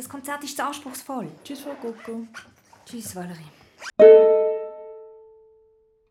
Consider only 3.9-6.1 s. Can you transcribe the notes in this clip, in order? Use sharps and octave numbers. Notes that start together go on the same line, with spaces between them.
A4 D#5